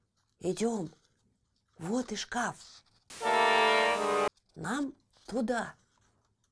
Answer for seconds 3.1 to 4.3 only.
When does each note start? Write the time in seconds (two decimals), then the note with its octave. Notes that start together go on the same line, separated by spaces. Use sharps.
3.23 G2 D#3 G3 A3 A#3 A4
3.95 G2 D3 G3 G#3 G#4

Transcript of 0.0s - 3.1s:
Идем. Вот и шкаф.